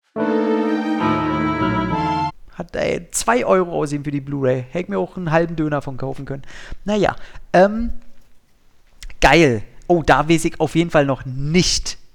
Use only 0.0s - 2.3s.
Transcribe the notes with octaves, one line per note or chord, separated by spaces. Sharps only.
A3 A#3 D4 D#4 A4 B4
G5
D#2 A2 F3 E4
E4
A#1 F#3 F6
E2 D3 D#4 F5 A5 C6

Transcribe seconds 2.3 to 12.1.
Hat ey, 2 Euro aussehen für die Blu-ray. Hätte ich mir auch einen halben Döner von kaufen können. Naja, ähm, geil. Oh, da weiß ich auf jeden Fall noch nicht,